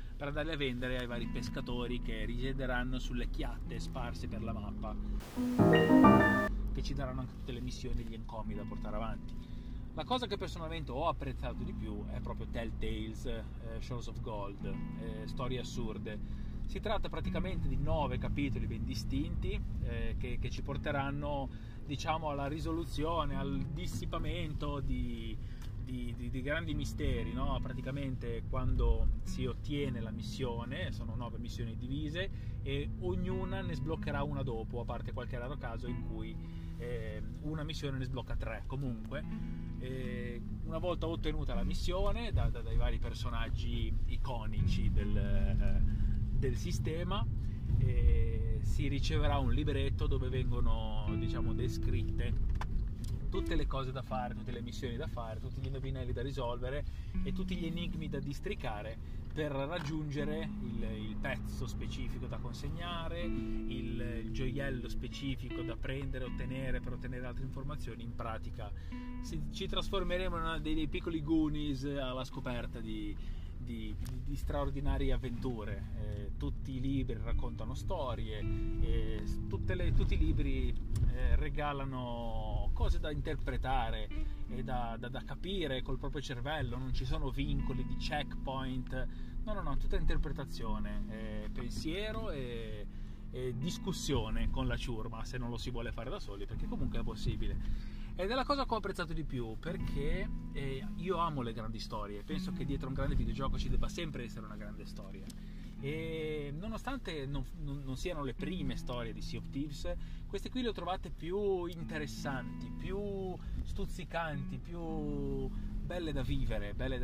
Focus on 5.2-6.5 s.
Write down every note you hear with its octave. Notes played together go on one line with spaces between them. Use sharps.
B3
A1
A#4 A#6 F7
C4 D#4
C2 G#2 A5 D6
D#5 A6